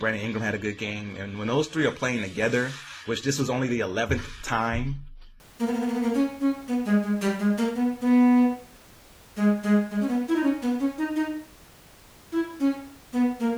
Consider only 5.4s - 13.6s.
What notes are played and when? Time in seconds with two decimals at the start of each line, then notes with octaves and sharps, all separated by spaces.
5.60 A#3
5.67 B3
5.74 A#3
5.81 B3
5.88 A#3
5.95 B3
6.02 A#3
6.14 C#4
6.41 C#4
6.68 B3
6.86 G#3
7.03 G#3
7.21 G3
7.39 G#3
7.58 A#3
7.75 B3
8.01 B3
9.37 G#3
9.63 G#3
9.91 G#3
10.01 C#4
10.09 B3
10.28 E4
10.36 D#4
10.44 C#4
10.62 B3
10.80 C#4
10.98 D#4
11.16 D#4
12.32 E4
12.60 C#4
13.13 B3
13.40 A#3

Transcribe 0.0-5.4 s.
Brandon Ingram had a good game. And when those three are playing together, which this was only the 11th time